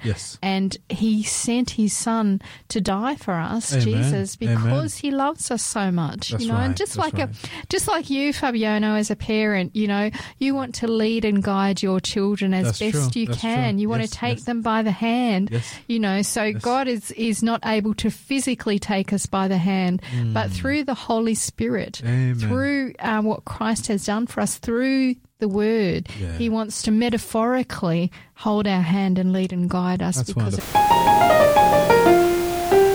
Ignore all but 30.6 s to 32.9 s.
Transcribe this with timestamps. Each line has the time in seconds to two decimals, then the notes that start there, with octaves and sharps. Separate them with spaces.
30.75 G#5
30.91 A#5
31.07 G#5
31.21 F5
31.30 D#5
31.40 D5
31.56 G#5
31.72 D5
31.90 A#4
32.06 F4
32.72 G4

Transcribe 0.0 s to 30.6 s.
Yes. And he sent his son to die for us, Amen. Jesus, Amen. because he loves us so much. That's you know, right. and just That's like a just like you, Fabiano, as a parent, you know, you want to lead and guide your children as That's best true. you can. true. You want Yes, to take yes. them by the hand. Yes. You know, so God is is not able to physically take us by the hand, but through the Holy Spirit, Hmm. Amen. through um, what Christ has done for us, through the Word, Yeah. He wants to metaphorically hold our hand and lead and guide us That's because wonderful.